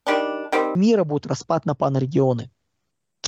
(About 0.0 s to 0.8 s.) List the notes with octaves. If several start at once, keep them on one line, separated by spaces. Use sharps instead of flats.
D#3 G3 D4
D#3 G3 C4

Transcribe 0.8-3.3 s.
мира будет распад на панрегионы. В